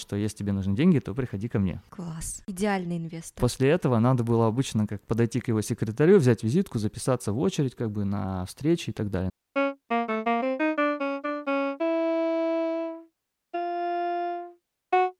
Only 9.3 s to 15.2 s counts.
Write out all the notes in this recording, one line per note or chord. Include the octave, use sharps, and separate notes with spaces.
C#4
A#3
A3
A#3
C4
D#4
D4
C#4
D4
C#4
E4
F4
F#4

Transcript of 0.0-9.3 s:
что если тебе нужны деньги, то приходи ко мне. Класс. Идеальный инвестор. После этого надо было обычно как подойти к его секретарю, взять визитку, записаться в очередь как бы на встречи и так далее.